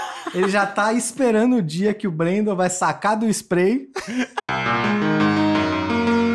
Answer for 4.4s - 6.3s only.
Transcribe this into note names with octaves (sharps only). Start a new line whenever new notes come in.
C2
A#2
G#3
D#3
G#2
D#4
F#2
F#2
A#3
A#3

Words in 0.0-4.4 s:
ele já tá esperando o dia que o Brandon vai sacar do spray